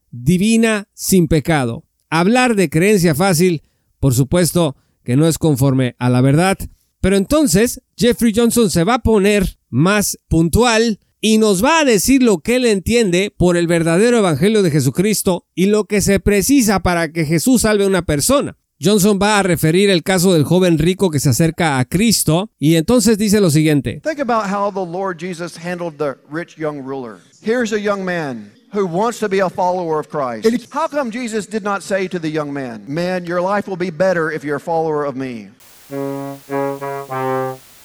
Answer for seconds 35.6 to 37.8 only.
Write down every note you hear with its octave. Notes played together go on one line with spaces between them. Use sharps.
C#3
C#3
C#3
C3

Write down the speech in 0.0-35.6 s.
divina sin pecado. Hablar de creencia fácil, por supuesto, que no es conforme a la verdad. Pero entonces Jeffrey Johnson se va a poner más puntual y nos va a decir lo que él entiende por el verdadero evangelio de Jesucristo y lo que se precisa para que Jesús salve a una persona. Johnson va a referir el caso del joven rico que se acerca a Cristo y entonces dice lo siguiente. Think about how the Lord Jesus handled the rich young ruler. Here's a young man who wants to be a follower of Christ. How come Jesus did not say to the young man, Man, your life will be better if you're a follower of me?